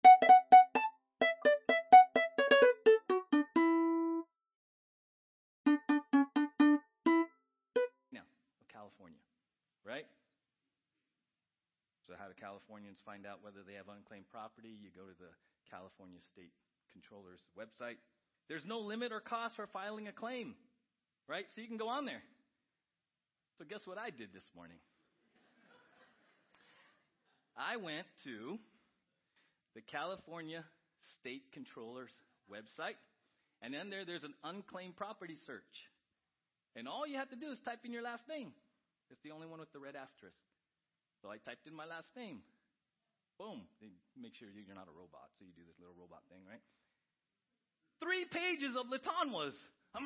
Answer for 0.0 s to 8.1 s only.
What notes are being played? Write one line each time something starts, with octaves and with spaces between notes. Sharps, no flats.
F#5
E5
F#5
F#5
A5
E5
D5
E5
F#5
E5
C#5
C#5
B4
A4
F#4
D4
E4
D4
D4
C#4
D4
D4
E4
B4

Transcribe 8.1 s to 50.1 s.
now of California. Right? So, how do Californians find out whether they have unclaimed property? You go to the California State Controller's website. There's no limit or cost for filing a claim, right? So, you can go on there. So, guess what I did this morning? I went to the California State Controller's website, and then there, there's an unclaimed property search. And all you have to do is type in your last name. It's the only one with the red asterisk. So I typed in my last name. Boom. They make sure you're not a robot, so you do this little robot thing, right? Three pages of Latanwas. I'm